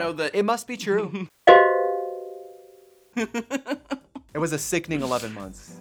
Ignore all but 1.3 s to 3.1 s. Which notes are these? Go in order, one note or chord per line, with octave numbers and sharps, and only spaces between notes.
F#4 G4 B4 C5 D#5 F5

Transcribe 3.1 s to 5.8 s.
it was a sickening 11 months.